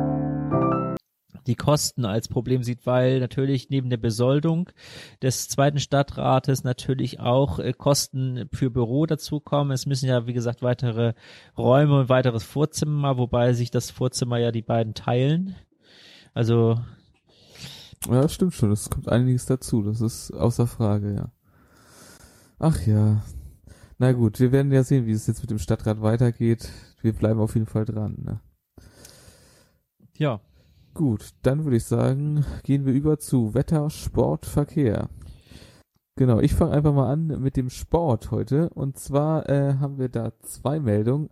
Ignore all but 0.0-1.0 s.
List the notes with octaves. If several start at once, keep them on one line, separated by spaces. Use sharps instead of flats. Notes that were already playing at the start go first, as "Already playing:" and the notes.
Already playing: D2 D3 C4
C2 C3 E3 C4 D6
D6
E6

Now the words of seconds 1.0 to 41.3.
die Kosten als Problem sieht, weil natürlich neben der Besoldung des zweiten Stadtrates natürlich auch äh, Kosten für Büro dazukommen. Es müssen ja, wie gesagt, weitere Räume und weiteres Vorzimmer, wobei sich das Vorzimmer ja die beiden teilen. Also. Ja, stimmt schon. Es kommt einiges dazu. Das ist außer Frage, ja. Ach ja, na gut, wir werden ja sehen, wie es jetzt mit dem Stadtrat weitergeht. Wir bleiben auf jeden Fall dran. Ne? Ja. Gut, dann würde ich sagen, gehen wir über zu Wetter, Sport, Verkehr. Genau, ich fange einfach mal an mit dem Sport heute. Und zwar äh, haben wir da zwei Meldungen.